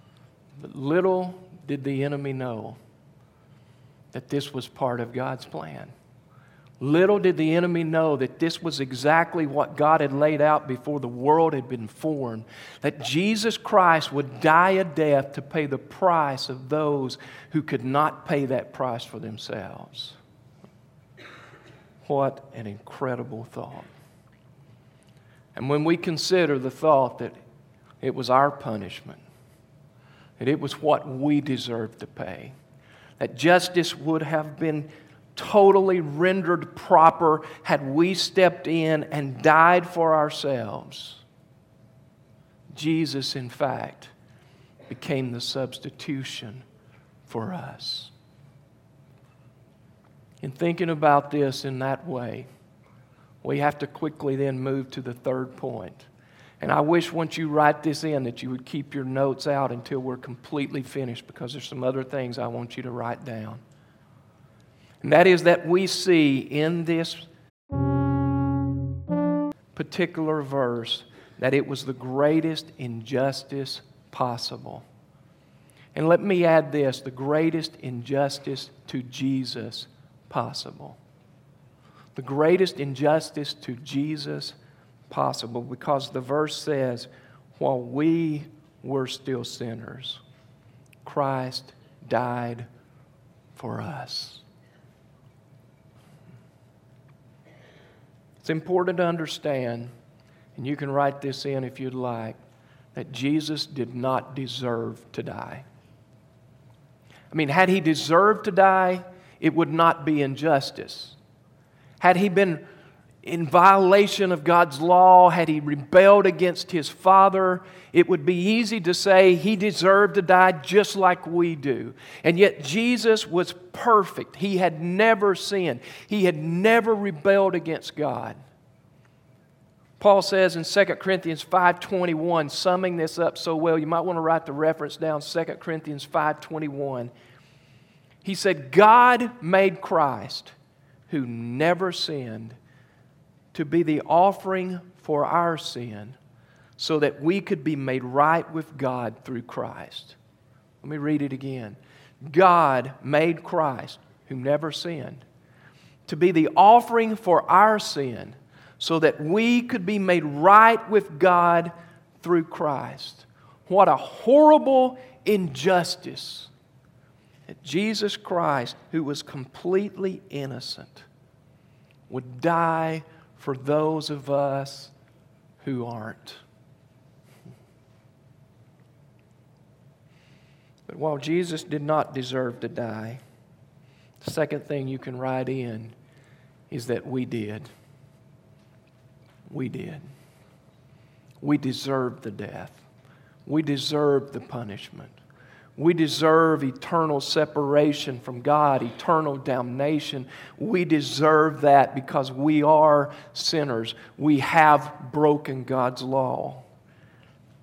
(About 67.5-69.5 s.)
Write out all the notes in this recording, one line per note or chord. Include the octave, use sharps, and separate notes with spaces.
F2 C3 C#4
F3 D4